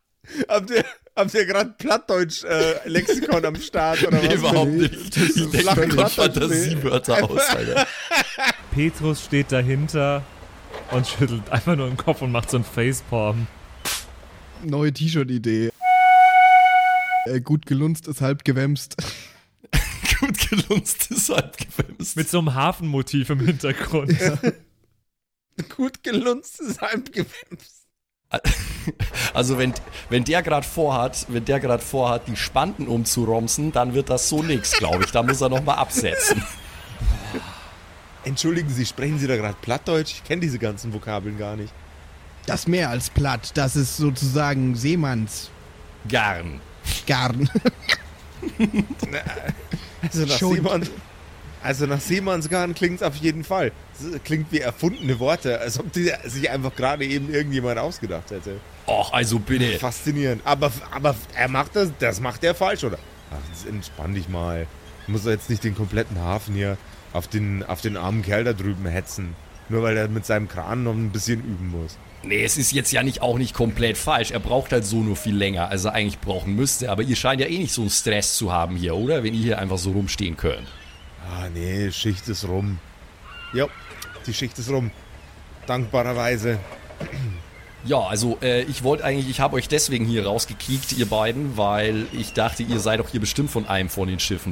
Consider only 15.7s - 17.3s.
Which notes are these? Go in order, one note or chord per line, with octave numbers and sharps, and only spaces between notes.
F#5